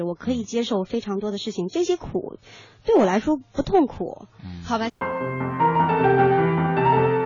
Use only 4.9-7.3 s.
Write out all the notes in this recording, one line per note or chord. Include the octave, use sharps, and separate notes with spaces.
F2 C5 C6
C3
F2
E3 A#4 A#5
F2 A#4 A#5
A4 A5
C3
G4 G5
F2 G4 G5
E3
F2
C3 A5
A#5
F2 A4 A5